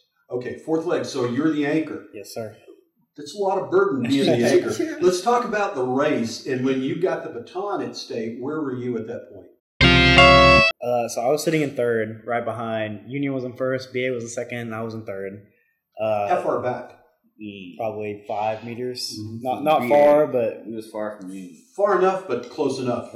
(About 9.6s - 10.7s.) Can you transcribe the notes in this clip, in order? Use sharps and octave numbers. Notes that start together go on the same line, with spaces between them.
C#2 C3 F3 C5 F5
C#5 E5 F5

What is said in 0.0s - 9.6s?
Okay, fourth leg. So you're the anchor. Yes, sir. That's a lot of burden being the anchor. Let's talk about the race. And when you got the baton at state, where were you at that point?